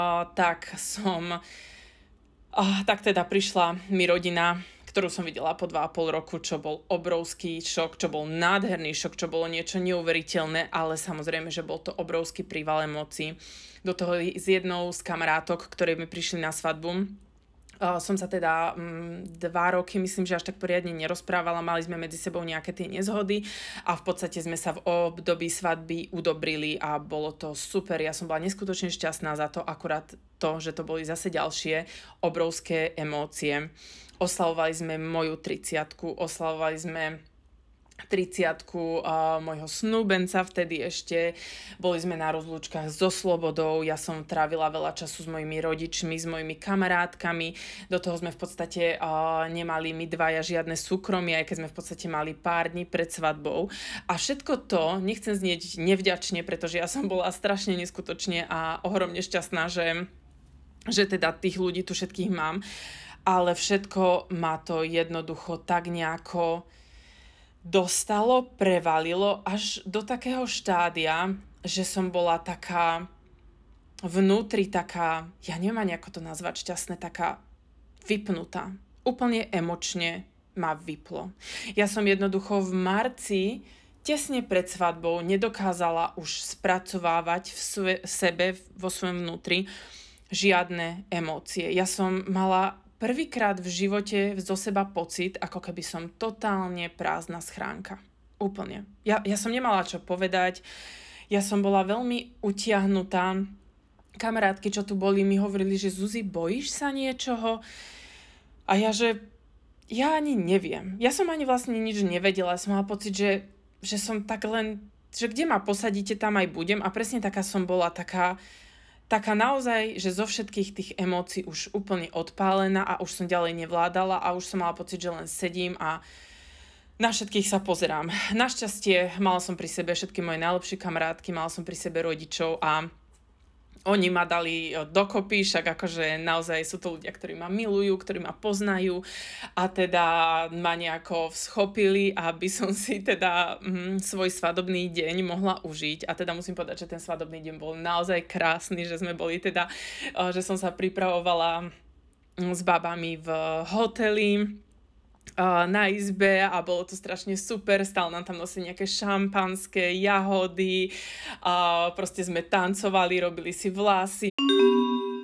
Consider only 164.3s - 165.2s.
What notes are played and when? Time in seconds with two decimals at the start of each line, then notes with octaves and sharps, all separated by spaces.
164.39 C#4
164.49 G4
164.59 B3